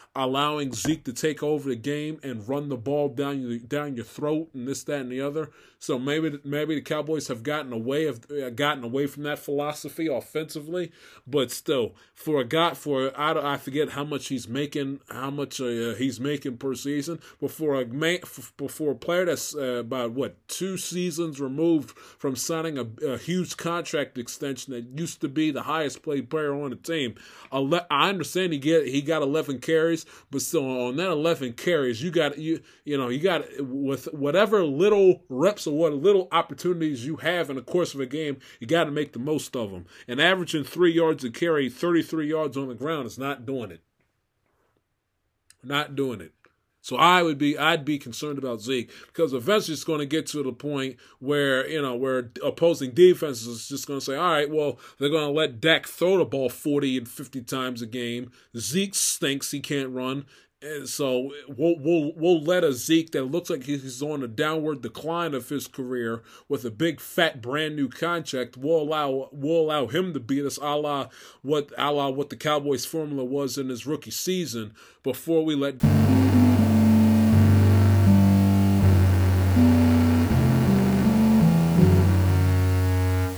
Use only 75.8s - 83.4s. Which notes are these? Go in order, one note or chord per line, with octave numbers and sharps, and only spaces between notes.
G2 D3 A3
C4
B3
A3
G2 D3
G3
F#2 D3
B3
E2 C3 A3
G3
A3
E3
F#2 D3 F#3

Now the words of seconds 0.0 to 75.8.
allowing Zeke to take over the game and run the ball down your down your throat and this that and the other. So maybe maybe the Cowboys have gotten away of uh, gotten away from that philosophy offensively, but still, for a guy for I, I forget how much he's making, how much uh, he's making per season, but for a man, before a player that's uh, about what two seasons removed from signing a, a, huge contract extension that used to be the highest paid player on the team, I understand he get he got 11 carries, but still on that 11 carries, you got you you know you got with whatever little reps or what little opportunities you have in the course of a game, you got to make the most of them. And averaging three yards a carry, 33 yards on the ground is not doing it. Not doing it. So I would be I'd be concerned about Zeke because eventually it's going to get to the point where you know where opposing defenses is just going to say, all right, well they're going to let Dak throw the ball forty and fifty times a game. Zeke stinks; he can't run, and so we'll we'll we'll let a Zeke that looks like he's on a downward decline of his career with a big fat brand new contract. We'll allow we'll allow him to beat us, a la what a la what the Cowboys formula was in his rookie season before we let